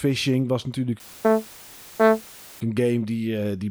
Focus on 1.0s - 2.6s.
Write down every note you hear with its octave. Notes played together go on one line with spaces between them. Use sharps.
A3
A3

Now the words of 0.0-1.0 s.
Fishing was natuurlijk